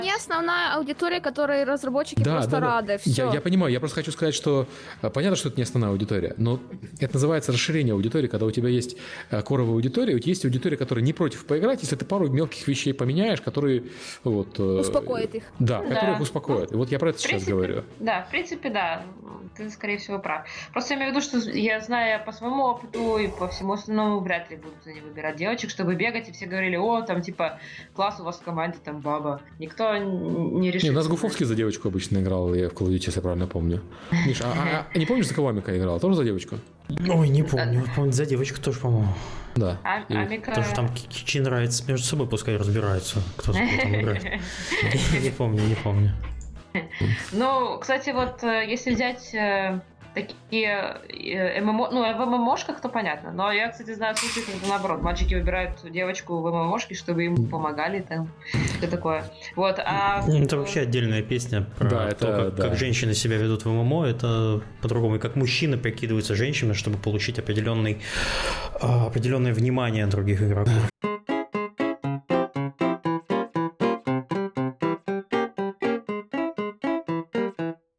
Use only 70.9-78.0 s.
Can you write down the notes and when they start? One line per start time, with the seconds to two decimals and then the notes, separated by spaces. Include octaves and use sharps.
71.04 G#3
71.29 C#4 E4 G#4
71.55 G#3
71.80 C#4 E4 G#4
72.04 C#3
72.30 F3 C4 E4 G4
72.56 C#3
72.81 F3 C4 E4 G4
73.05 E3
73.30 G3 A#3 C#4 F4
73.56 E3
73.81 G3 A#3 C#4 F4
74.07 C3
74.31 E3
74.35 G3
74.57 C3
74.82 E3 G3
75.08 G3
75.32 A#3 C#4 G4
75.58 G3
75.82 A#3 C#4 G4
76.09 G#3
76.34 C#4 E4
76.58 G#3
76.84 C#4 E4
77.08 E3
77.35 G3 A#3
77.59 E3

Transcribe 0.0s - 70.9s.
это не основная аудитория, которой разработчики да, просто да, рады. Да. Я, я понимаю, я просто хочу сказать, что э, понятно, что это не основная аудитория, но это называется расширение аудитории, когда у тебя есть э, коровая аудитория, у тебя есть аудитория, которая не против поиграть, если ты пару мелких вещей поменяешь, которые вот... Э, успокоит их. Да, да. которые их успокоят. Вот я про это принципе, сейчас говорю. Да, в принципе, да. Ты, скорее всего, прав. Просто я имею в виду, что я знаю по своему опыту и по всему остальному вряд ли будут они выбирать девочек, чтобы бегать, и все говорили, о, там, типа, класс у вас в команде, там, баба. Никто не решил. Не, у нас Гуфовский за девочку обычно играл, я в Call of Duty, если я правильно помню. Миша, а, а, а не помнишь, за кого Амика играл? Тоже за девочку? Ой, не помню. помню за девочку тоже, по-моему. Да. А, Амика... Тоже там Кичи нравится между собой, пускай разбираются, кто с кем там играет. Не помню, не помню. Ну, кстати, вот э, если взять э, такие э, ММО, ну, в ММОшках, то понятно. Но я, кстати, знаю случаи, когда наоборот, мальчики выбирают девочку в ММОшке, чтобы им помогали, там, все такое. Вот, а... Ну, это вообще отдельная песня про да, это, то, как, да. как женщины себя ведут в ММО. Это по-другому. И как мужчины прикидываются женщинами, чтобы получить определенный, а, определенное внимание других игроков.